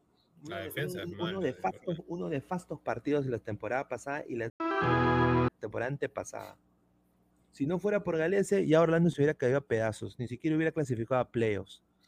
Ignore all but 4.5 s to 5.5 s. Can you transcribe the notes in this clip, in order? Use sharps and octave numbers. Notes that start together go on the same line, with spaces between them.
E4
G4
E2 B2 G#4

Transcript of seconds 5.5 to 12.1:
temporada antepasada. Si no fuera por Galese, ya Orlando se hubiera caído a pedazos, ni siquiera hubiera clasificado a playoffs.